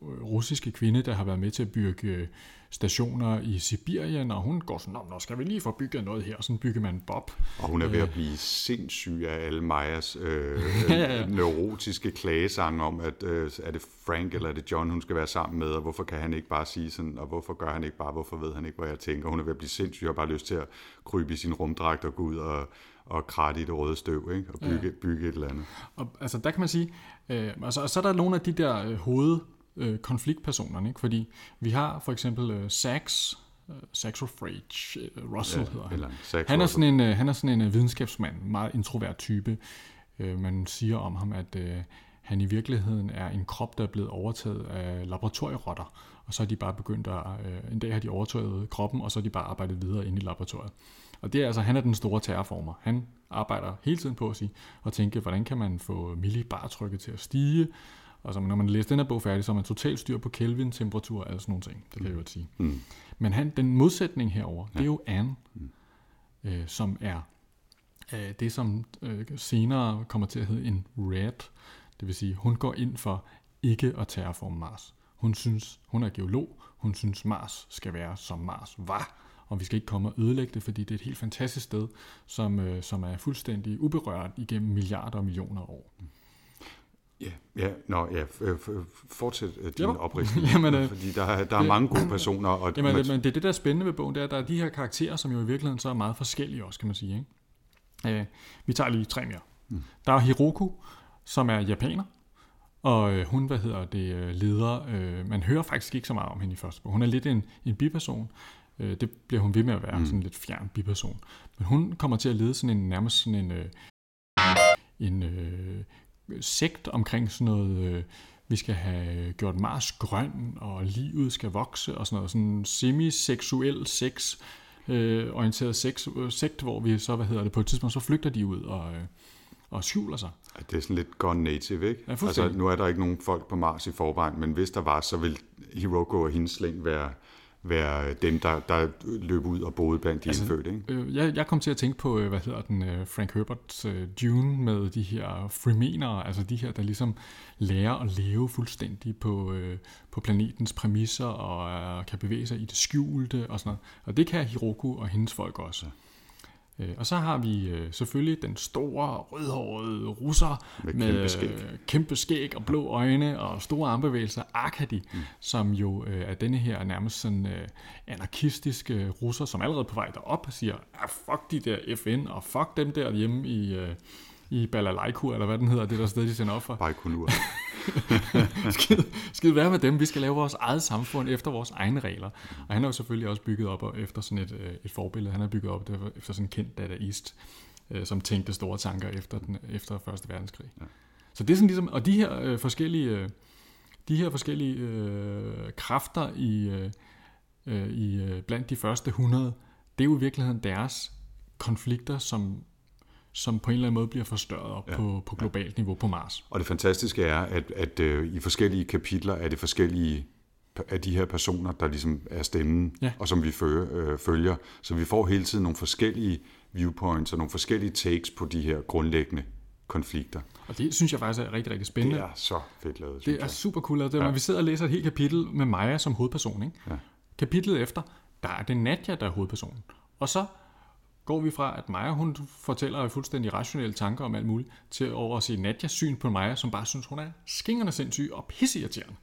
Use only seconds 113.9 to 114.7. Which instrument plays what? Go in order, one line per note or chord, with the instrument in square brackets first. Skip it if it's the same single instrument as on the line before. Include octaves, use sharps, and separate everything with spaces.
[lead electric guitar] F#2
[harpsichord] C5 D#5 [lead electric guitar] F5